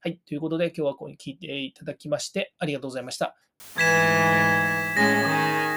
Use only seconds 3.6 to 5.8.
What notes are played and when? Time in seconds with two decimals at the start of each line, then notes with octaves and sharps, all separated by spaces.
3.78 D2 G#2 E3 G#6 B6 E7
4.97 A2 G#3 C#4 A#6
5.26 D#3 G#4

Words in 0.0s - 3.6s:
はい。ということで、今日はこう聞いていただきまして、ありがとうございました。